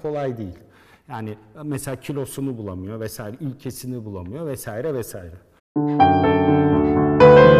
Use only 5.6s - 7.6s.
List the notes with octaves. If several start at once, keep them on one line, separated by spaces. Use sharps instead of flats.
D3
F#2 G5
F#2 A4
D3
D2
D2
D2 B4
C5
E3